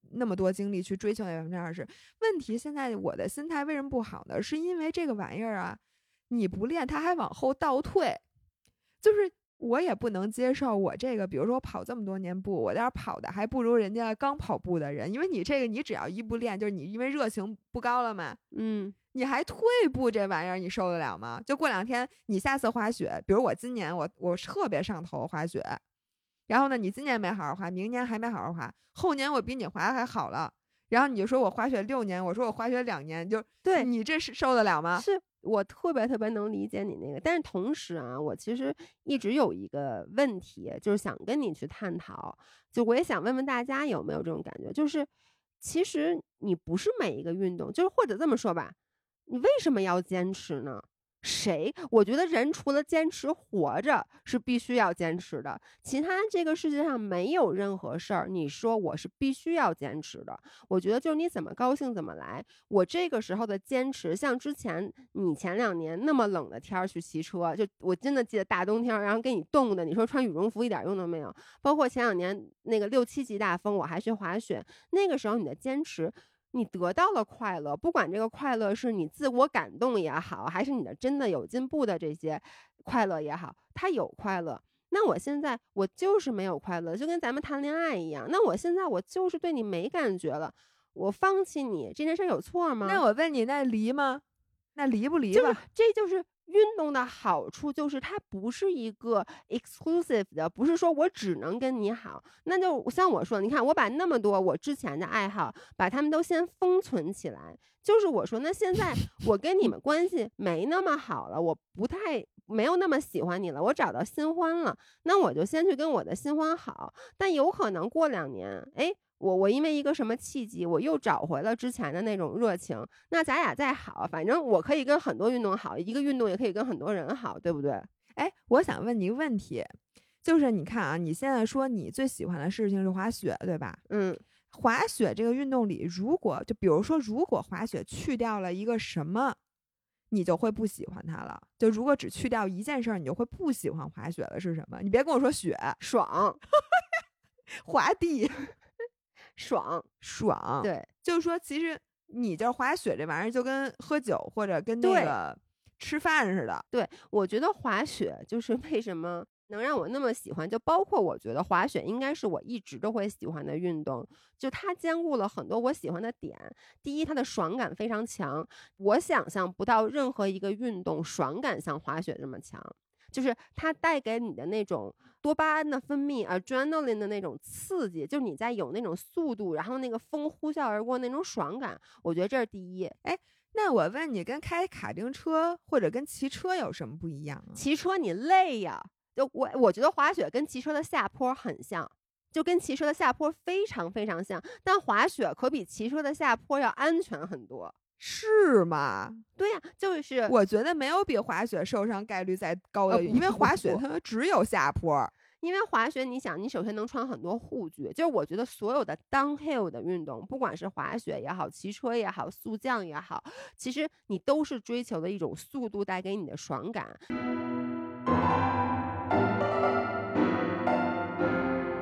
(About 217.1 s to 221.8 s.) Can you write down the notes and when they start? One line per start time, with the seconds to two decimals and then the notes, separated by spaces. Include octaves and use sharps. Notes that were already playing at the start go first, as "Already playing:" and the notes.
Already playing: B2 B3 E4
218.06 G1 F2 E3 B3 C6
218.14 B5
218.22 A5
218.30 G5 B5
219.10 A1 A2 G3 B3 F5 A5
219.41 D5
219.51 E5
219.63 D5 F5
220.15 G2 F3 B3 E4
220.67 F5 A5
221.19 C2 C3 F3 C4 F4